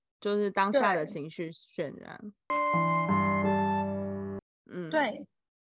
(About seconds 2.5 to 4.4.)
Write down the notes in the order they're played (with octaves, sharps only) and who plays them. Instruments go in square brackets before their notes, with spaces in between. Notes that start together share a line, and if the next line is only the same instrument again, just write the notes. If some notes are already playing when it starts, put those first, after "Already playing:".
Already playing: [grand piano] D4 [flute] C6
[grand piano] E3
[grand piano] G2 [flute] C6
[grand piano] G3 [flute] A5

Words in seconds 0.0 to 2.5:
就是当下的情绪渲染。